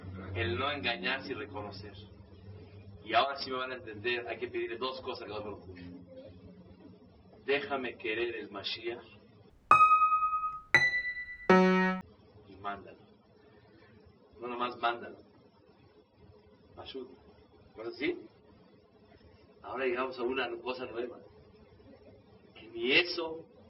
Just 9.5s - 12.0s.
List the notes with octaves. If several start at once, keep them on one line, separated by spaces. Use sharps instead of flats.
D#6
B6
F#3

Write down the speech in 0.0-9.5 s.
El no engañarse y reconocer. Y ahora sí me van a entender, hay que pedirle dos cosas que Dios me Déjame querer el Mashiach